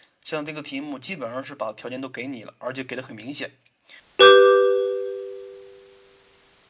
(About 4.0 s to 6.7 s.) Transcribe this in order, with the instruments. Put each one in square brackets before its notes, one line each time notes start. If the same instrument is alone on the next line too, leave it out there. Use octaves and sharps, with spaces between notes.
[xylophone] G4 B4 D6 G6